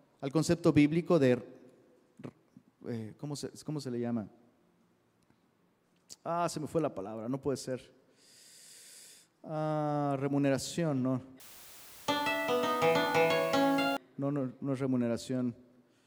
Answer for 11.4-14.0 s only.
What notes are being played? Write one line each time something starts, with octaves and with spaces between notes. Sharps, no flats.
D4
E5
B3
D#4
E3
D4
E3
C#5
C#4
F5